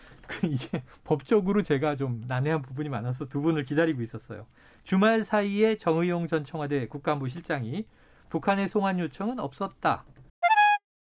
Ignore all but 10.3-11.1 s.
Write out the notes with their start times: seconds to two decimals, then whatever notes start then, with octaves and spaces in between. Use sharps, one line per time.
10.43 F5
10.49 A5
10.56 G#5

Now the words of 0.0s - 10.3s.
그 이게 법적으로 제가 좀 난해한 부분이 많아서 두 분을 기다리고 있었어요. 주말 사이에 정의용 전 청와대 국가안보 실장이 북한의 송환 요청은 없었다.